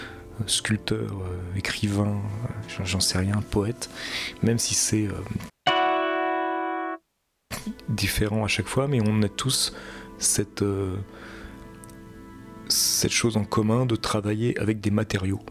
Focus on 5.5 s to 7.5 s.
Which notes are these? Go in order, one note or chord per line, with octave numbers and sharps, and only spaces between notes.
E4 F#4 D5 F#5